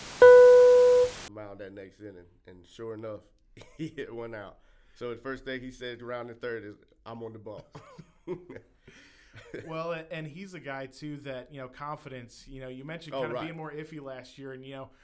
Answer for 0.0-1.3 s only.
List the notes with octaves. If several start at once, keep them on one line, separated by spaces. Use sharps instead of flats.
B4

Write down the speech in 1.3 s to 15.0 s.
mound that next inning, and sure enough, he hit one out. So the first thing he said around the third is, "I'm on the bump." well, and he's a guy too that you know confidence. You know, you mentioned Oh, kind of being more iffy last year, and you know,